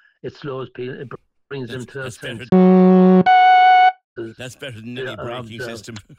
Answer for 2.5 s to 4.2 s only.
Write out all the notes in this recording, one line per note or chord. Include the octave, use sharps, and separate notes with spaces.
F#3
F#5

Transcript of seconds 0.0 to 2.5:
It slows people. It brings that's, them to senses.